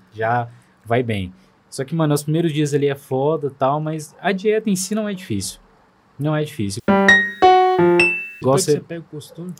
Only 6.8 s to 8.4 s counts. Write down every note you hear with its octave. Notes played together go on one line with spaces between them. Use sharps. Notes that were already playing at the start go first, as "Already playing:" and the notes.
G3
A#6
F#4
F3
E7